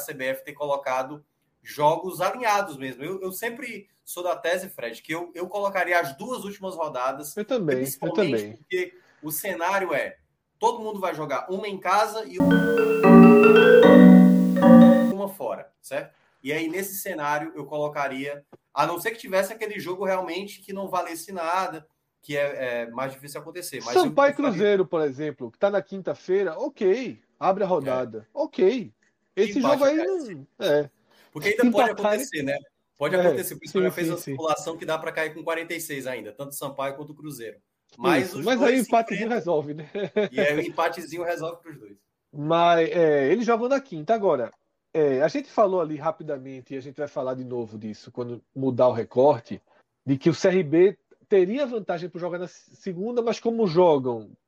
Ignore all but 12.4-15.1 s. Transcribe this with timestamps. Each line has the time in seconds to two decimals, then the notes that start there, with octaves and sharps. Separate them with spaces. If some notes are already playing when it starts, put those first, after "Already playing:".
Already playing: F3 G#3 C#4
12.51 A#4
12.78 A4
13.03 F3 A#3 D4 G4
13.23 G#4
13.43 A4
13.56 A#4
13.63 B4
13.83 F#3 B3 D4 C#5
14.56 C#5
14.62 F3 A#3 D4 C5
14.82 C#5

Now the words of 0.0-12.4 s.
CBF ter colocado jogos alinhados mesmo. Eu, eu sempre sou da tese, Fred, que eu, eu colocaria as duas últimas rodadas. Eu também, eu também. Porque o cenário é: todo mundo vai jogar uma em casa e